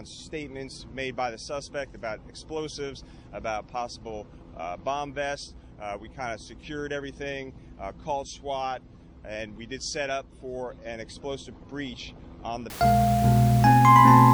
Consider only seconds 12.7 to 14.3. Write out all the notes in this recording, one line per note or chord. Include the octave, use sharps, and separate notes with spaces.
C2 B2 G#3 F5
C2 B2 G#3
B2 A3 C4 G#5
C6
B5
B2 A3 C4 A5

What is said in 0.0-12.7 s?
statements made by the suspect about explosives, about possible uh, bomb vests. Uh, we kind of secured everything, uh, called SWAT, and we did set up for an explosive breach on the